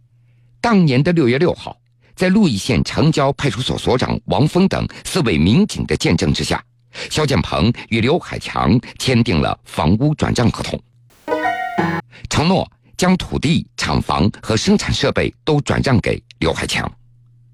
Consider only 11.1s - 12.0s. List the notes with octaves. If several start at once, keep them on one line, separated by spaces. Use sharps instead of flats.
D#4 B4
F5 F#5 A#6
F#2 E3